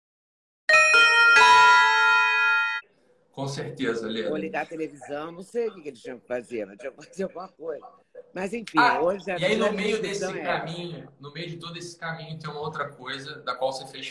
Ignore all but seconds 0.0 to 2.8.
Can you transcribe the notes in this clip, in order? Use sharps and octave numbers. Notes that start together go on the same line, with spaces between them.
D#5 E6 A#6 D#7
A#4 F6
A4 B5 G#6 B6 D#7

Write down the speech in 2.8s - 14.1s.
Com certeza, Lê. Ou ligar a televisão, não sei o que eles tinham que fazer, mas tinham que fazer alguma coisa. Mas enfim, ah, hoje E aí, no meio desse é... caminho, no meio de todo esse caminho, tem uma outra coisa da qual você fez